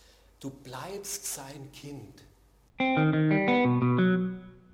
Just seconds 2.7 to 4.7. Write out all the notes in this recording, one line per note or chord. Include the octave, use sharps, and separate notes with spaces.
C4
D#3
D#3
G3
B3
B2
B2
F#3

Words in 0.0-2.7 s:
Du bleibst sein Kind,